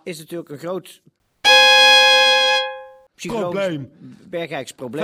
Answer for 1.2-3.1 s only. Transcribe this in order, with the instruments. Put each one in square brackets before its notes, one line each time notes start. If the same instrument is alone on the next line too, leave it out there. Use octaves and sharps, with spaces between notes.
[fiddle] C5 G#5